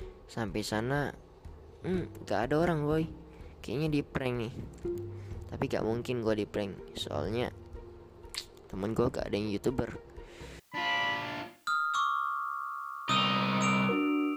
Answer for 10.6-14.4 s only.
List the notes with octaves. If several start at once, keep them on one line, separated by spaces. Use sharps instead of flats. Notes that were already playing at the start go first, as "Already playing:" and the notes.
D4 F4 B5
D#6 F6
C#6 D6 E6
C2 D#4 D#6 E6
E6 D7 F7
D4 F#4 A#4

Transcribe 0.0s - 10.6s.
Sampai sana hmm, gak ada orang boy. Kayaknya di prank nih. Tapi gak mungkin gua di prank. Soalnya temen gua gak ada yang youtuber.